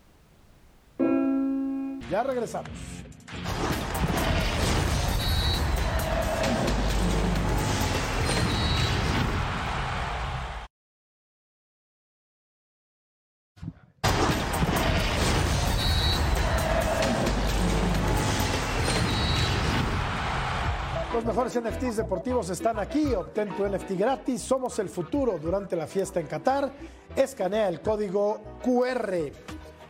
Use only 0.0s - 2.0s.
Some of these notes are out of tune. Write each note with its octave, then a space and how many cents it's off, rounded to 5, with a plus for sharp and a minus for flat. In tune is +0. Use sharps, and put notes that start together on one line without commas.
C#4 -45 E4 +0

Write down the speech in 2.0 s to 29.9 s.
Ya regresamos. Los mejores NFTs deportivos están aquí. Obtén tu NFT gratis. Somos el futuro durante la fiesta en Qatar. Escanea el código QR.